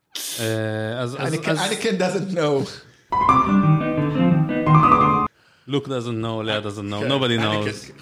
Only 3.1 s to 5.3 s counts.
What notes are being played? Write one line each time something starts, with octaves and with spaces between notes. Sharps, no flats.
B5
C6
C3 D6
G3 D4
D#3
B3 D#4
D3
F3 C4
D#3
B3 D#4
D#3 C6
D6
B3 D4 D#6
D6
D3 C6